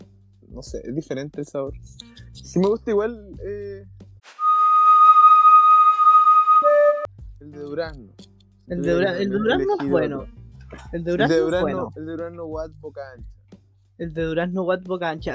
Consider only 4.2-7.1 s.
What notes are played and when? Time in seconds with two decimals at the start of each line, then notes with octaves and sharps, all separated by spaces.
4.40 D#6
6.63 D5